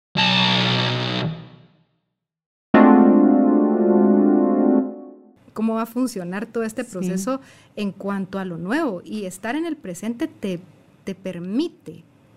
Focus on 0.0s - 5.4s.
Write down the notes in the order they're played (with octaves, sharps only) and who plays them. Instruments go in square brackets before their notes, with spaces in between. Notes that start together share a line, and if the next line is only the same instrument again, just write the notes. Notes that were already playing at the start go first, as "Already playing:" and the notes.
[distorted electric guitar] B1 A5
[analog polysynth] G#3 A3 C4 D4 F4 F#4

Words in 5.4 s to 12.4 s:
cómo va a funcionar todo este proceso en cuanto a lo nuevo? Y estar en el presente te, te permite